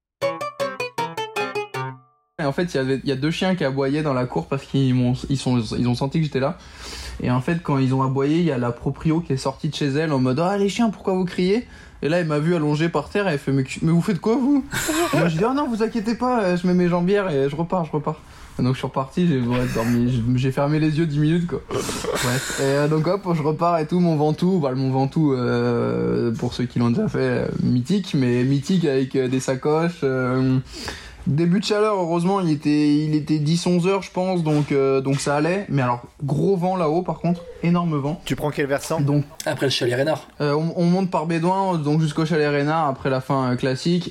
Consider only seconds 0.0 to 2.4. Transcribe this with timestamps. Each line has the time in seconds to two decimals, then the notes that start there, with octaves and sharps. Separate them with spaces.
0.22 E3 C#5
0.41 D5
0.60 G3 C4 C#5
0.80 B4
0.98 E3 A#4
1.17 A4
1.36 G3 G#4
1.40 C4
1.55 G#4
1.74 C3 G4